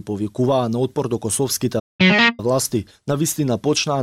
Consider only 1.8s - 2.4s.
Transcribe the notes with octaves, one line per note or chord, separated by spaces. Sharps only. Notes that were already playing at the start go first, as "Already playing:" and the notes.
F#3
G#3
A#3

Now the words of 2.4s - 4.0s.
власти, на вистина почнаа